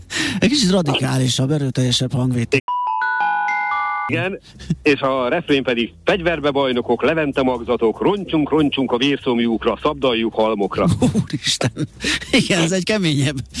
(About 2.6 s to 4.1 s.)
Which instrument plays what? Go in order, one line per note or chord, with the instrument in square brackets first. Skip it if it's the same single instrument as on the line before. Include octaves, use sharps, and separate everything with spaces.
[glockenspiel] B5
A5
F#6
G#5
C7
D6